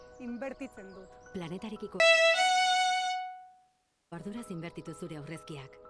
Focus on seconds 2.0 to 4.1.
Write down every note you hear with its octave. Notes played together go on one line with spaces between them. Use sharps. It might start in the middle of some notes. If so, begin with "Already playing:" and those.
Already playing: E5
F#5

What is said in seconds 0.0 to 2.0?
inbertitzen dut. Planetarikiko